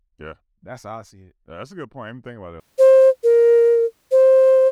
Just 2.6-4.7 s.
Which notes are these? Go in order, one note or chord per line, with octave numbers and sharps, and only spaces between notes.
C5
A#4
C5